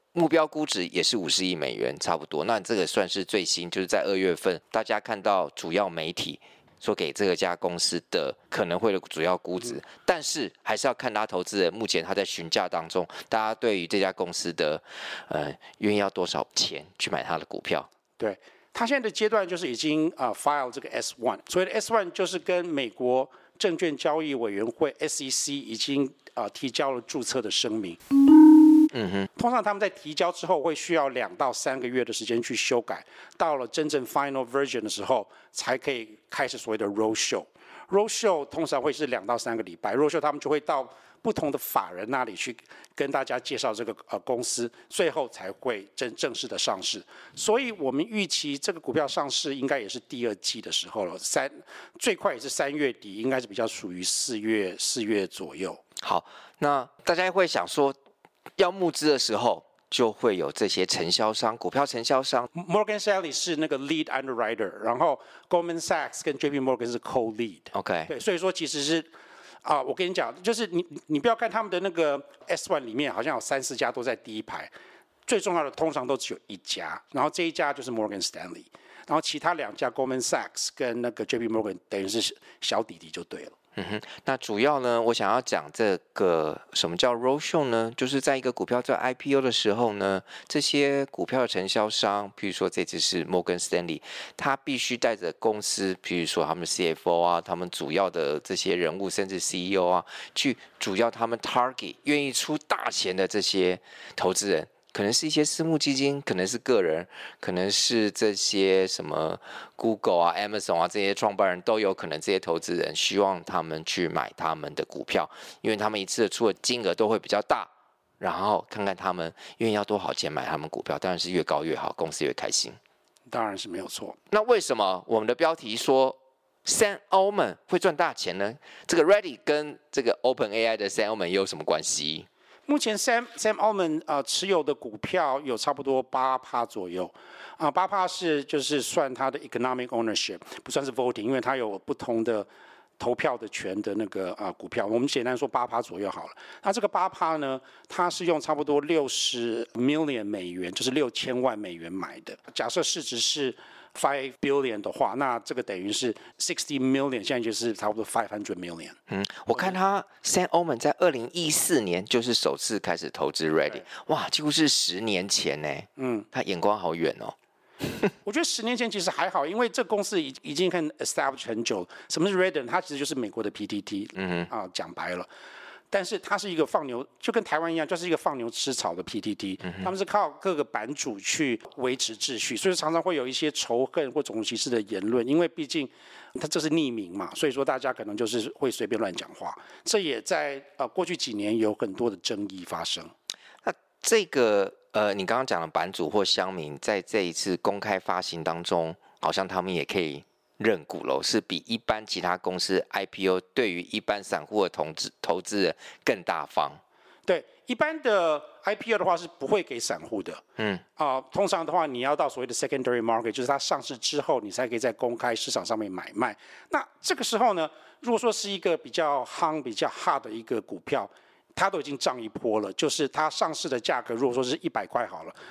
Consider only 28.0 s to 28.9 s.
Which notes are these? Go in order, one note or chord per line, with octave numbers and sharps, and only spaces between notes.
C#4
D#4